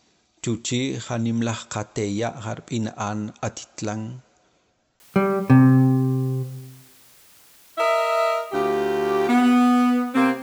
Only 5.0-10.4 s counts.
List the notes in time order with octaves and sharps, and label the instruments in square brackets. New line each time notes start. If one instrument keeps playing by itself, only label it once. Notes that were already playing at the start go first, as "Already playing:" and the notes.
[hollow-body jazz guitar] G3
C3
[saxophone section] A#4 D#5 E5
D2 F4 G4
B3
C3 A#3 C4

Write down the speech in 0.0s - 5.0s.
chuchi hanimlah kateya harpin an atitlan.